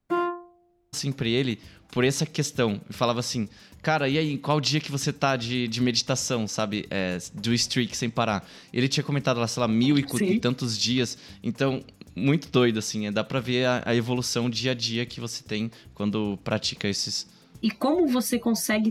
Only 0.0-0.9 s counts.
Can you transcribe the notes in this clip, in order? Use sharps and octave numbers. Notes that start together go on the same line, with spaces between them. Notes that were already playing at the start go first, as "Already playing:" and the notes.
F4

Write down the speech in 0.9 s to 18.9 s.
sempre ele por essa questão. E falava assim, cara, e aí, qual dia que você tá de, de meditação, sabe? É, do streak sem parar. Ele tinha comentado lá, sei lá, mil e, e tantos dias. Então, muito doido, assim. É, dá pra ver a, a, evolução dia a dia que você tem quando pratica esses. E como você consegue